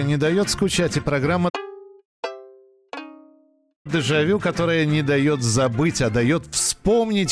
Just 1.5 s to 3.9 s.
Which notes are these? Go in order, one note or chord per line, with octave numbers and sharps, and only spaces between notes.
G4 G#4
G4 C5 E5
C#4 D#4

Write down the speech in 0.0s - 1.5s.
не дает скучать, и программа